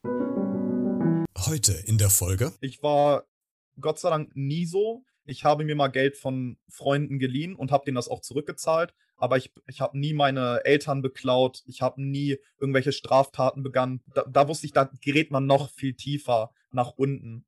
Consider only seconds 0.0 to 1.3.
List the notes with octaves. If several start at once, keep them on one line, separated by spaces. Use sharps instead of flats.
B2 B4
C#4
G3
B2
B2
G3
E3